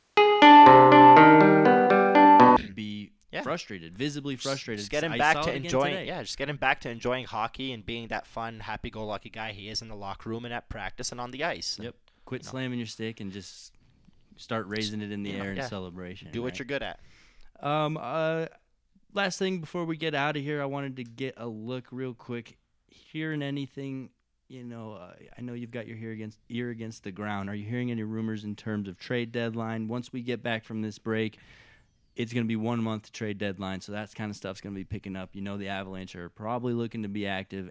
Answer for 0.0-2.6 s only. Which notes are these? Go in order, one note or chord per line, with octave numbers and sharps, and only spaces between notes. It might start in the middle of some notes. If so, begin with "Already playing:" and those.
G#4
D4
C3
D4
D#3
G3
B3
G3
D4
B2